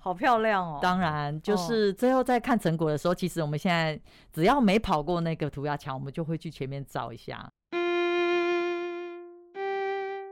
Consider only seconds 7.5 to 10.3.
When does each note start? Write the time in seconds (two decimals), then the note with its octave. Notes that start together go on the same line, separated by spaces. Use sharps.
7.73 F4
9.56 G4